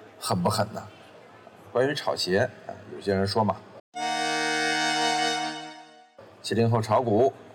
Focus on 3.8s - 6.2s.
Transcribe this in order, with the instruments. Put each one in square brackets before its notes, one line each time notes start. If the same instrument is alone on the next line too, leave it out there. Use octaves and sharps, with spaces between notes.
[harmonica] D#3 A#3 F#5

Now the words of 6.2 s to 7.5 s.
七零后炒股，